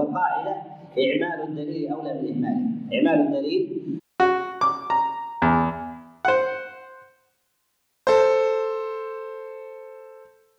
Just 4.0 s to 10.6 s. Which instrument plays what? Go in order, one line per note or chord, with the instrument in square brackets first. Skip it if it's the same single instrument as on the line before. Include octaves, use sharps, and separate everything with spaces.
[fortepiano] F#4
D6
A#5
E2
C5 F#5
[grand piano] A4 C5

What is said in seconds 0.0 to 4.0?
والقاعدة إعمال الدليل أولى من اهماله إعمال الدليل